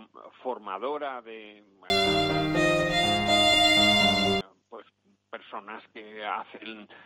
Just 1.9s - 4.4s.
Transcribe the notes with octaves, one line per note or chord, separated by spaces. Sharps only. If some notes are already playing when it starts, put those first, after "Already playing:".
Already playing: G2 G3 F5
D#3
D#3
F3 D#5
D#4
F5
G#2
D#4 F5
D#4
G#2
G2
G3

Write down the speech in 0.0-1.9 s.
formadora de